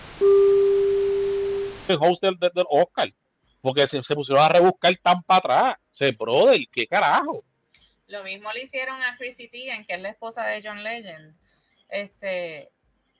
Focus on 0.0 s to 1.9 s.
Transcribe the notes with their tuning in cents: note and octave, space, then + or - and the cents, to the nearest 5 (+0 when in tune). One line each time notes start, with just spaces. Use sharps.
G4 +20